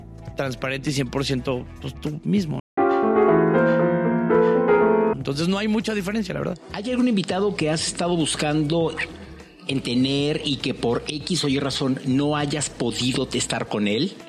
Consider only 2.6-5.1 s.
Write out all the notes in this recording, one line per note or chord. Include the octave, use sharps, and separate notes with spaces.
C#4 F4 G4
A3
F#4 G#4
E3
A#3 A#4 C5
F3
A#3
F3 A4 B4
C4
G#4 A#4
A3